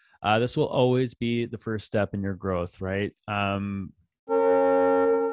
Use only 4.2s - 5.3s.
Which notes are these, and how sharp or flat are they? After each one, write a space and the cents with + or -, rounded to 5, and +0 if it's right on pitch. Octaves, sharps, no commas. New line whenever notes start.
C#4 -30 A#4 -35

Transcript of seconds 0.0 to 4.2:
Uh, this will always be the first step in your growth, right? Um,